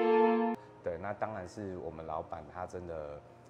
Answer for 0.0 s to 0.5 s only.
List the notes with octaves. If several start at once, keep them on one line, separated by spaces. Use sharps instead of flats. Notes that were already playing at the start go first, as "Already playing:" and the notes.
Already playing: A#3 F4 A4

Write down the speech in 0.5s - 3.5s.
对，那当然是我们老板他真的